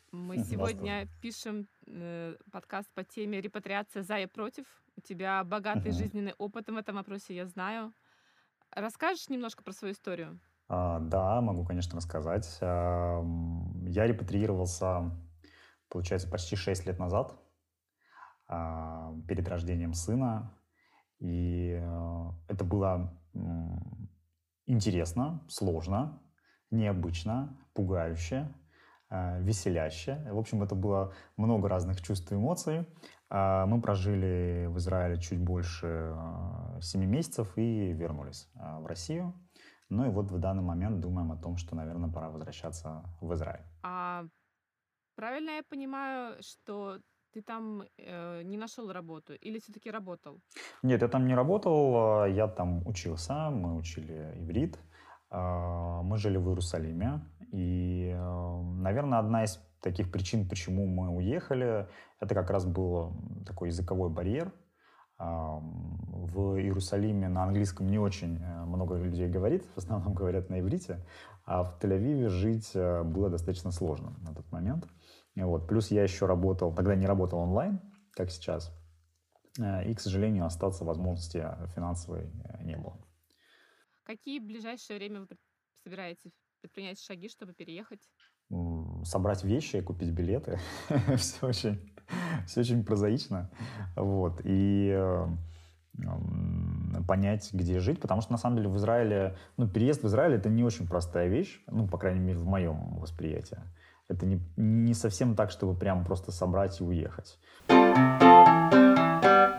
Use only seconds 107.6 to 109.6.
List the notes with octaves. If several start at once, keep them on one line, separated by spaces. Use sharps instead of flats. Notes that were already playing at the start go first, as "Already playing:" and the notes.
G3 C4 F4 A4
C3
F3 C4 F4 A4
E3
G3 C4
E3
G3 B3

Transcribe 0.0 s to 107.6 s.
Мы сегодня пишем э, подкаст по теме репатриация за и против. У тебя богатый угу. жизненный опыт в этом вопросе, я знаю. Расскажешь немножко про свою историю? А, да, могу, конечно, рассказать. А, я репатриировался, получается, почти 6 лет назад, а, перед рождением сына. И а, это было интересно, сложно, необычно, пугающе. Э, веселяще. В общем, это было много разных чувств и эмоций. А, мы прожили в Израиле чуть больше 7 э, месяцев и вернулись э, в Россию. Ну и вот в данный момент думаем о том, что, наверное, пора возвращаться в Израиль. А правильно я понимаю, что ты там э, не нашел работу или все-таки работал? Нет, я там не работал, я там учился, мы учили иврит. А, мы жили в Иерусалиме, и, э, наверное, одна из таких причин, почему мы уехали, это как раз был такой языковой барьер. А, в Иерусалиме на английском не очень э, много людей говорит, в основном говорят на иврите, а в Тель-Авиве жить э, было достаточно сложно на тот момент. Вот. Плюс я еще работал, тогда не работал онлайн, как сейчас, и, к сожалению, остаться возможности финансовой не было. Какие в ближайшее время вы собираетесь предпринять шаги, чтобы переехать? Собрать вещи, купить билеты. все, очень, все очень прозаично. Вот. И э, понять, где жить, потому что на самом деле в Израиле, ну, переезд в Израиль это не очень простая вещь, ну, по крайней мере, в моем восприятии. Это не, не совсем так, чтобы прям просто собрать и уехать.